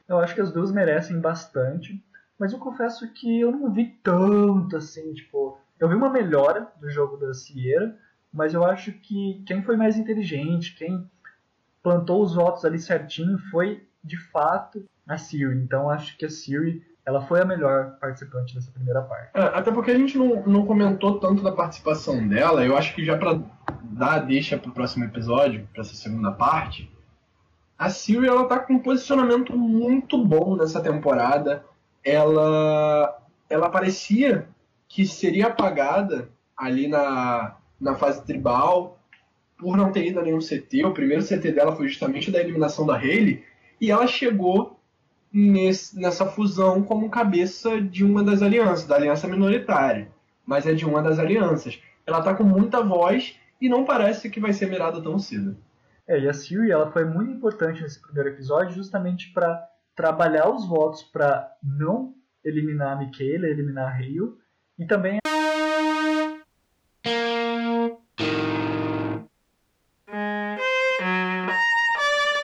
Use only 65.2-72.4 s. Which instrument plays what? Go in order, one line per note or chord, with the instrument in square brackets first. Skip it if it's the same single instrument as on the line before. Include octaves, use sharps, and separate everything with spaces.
[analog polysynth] D#4
[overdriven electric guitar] A#3
A2 D#3
[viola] G#3
C5
F#3
A#5
D5